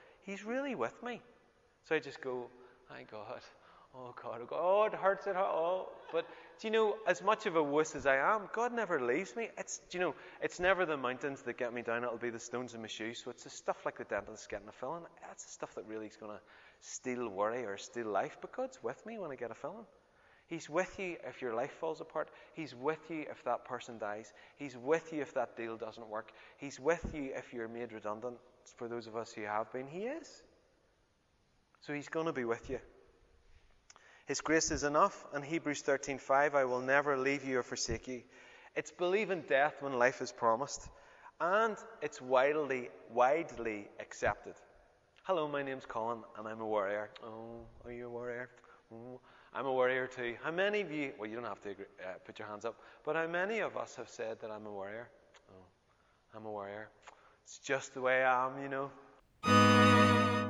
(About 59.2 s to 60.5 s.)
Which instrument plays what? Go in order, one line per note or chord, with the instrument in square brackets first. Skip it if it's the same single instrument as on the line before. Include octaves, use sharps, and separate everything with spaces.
[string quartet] G#2 A#3 B3 D#5 D#6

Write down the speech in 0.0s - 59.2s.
he's really with me. So I just go, my God, Oh, oh God, oh, it hurts, it hurts. Oh, but do you know, as much of a wuss as I am, God never leaves me. It's, do you know, it's never the mountains that get me down. It'll be the stones in my shoes. So it's the stuff like the dentist getting a filling. That's the stuff that really is going to steal worry or steal life. But God's with me when I get a filling. He's with you if your life falls apart. He's with you if that person dies. He's with you if that deal doesn't work. He's with you if you're made redundant. For those of us who have been, He is. So He's going to be with you. His grace is enough. And Hebrews 13:5, I will never leave you or forsake you. It's believing death when life is promised. And it's widely, widely accepted. Hello, my name's Colin, and I'm a warrior. Oh, are you a warrior? Oh, I'm a warrior too. How many of you, well, you don't have to agree, uh, put your hands up, but how many of us have said that I'm a warrior? Oh, I'm a warrior. It's just the way I am, you know.